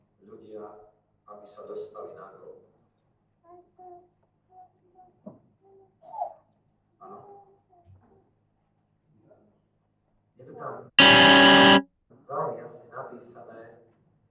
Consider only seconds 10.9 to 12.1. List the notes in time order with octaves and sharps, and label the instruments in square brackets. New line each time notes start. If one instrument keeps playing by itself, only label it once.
[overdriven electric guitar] G3 C#4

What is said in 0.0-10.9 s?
ľudia, aby sa dostali na grob? Áno. Je to tam